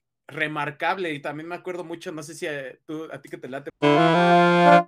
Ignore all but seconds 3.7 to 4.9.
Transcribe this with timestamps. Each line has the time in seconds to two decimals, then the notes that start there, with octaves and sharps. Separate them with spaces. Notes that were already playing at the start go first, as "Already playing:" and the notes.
3.83 D3 E4
3.94 E3 F4
4.06 E4
4.14 F3 G4
4.29 F4
4.66 D4
4.71 F3